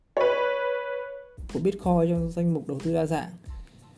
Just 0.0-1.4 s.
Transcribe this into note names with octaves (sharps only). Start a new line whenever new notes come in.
B4 C#5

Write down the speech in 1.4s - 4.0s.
của Bitcoin trong danh mục đầu tư đa dạng,